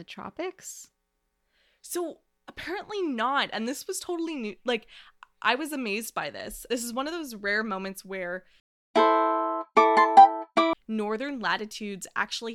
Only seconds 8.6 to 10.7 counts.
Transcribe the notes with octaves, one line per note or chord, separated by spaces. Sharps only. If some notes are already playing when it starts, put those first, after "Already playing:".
E4 A4 C5
E4 A4 D6
A5 C6
G5 B5
E4 B5 D6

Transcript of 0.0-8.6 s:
the tropics. So apparently not. And this was totally new. Like, I was amazed by this. This is one of those rare moments where